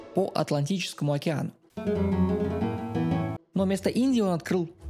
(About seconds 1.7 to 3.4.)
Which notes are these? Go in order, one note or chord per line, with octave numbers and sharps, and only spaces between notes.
A3
G#3
F2 G3
F2 F#3
F2 G#3
C#3 G#3
A3
A2 A#3
A2
E3 B3
A2 C#4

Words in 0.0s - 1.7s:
по Атлантическому океану.